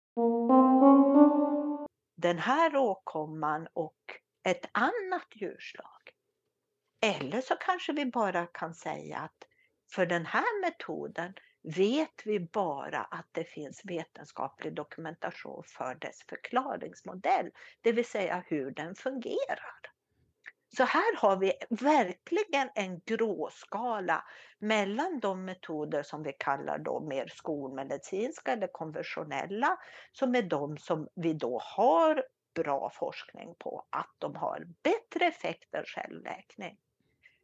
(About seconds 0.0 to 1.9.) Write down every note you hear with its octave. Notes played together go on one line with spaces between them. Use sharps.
A#3
C4
C#4
D4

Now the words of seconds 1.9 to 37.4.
den här åkomman och ett annat djurslag. Eller så kanske vi bara kan säga att för den här metoden vet vi bara att det finns vetenskaplig dokumentation för dess förklaringsmodell, det vill säga hur den fungerar. Så här har vi verkligen en gråskala mellan de metoder som vi kallar då mer skolmedicinska eller konventionella, som är de som vi då har bra forskning på att de har bättre effekt än självläkning